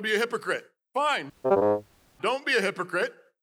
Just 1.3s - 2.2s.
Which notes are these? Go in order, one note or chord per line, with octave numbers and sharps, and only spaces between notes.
C3
G3
G2
G#2